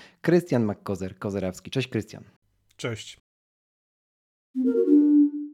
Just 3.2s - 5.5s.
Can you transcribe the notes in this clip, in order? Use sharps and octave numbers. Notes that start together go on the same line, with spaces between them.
C4
A#4
F#4
D4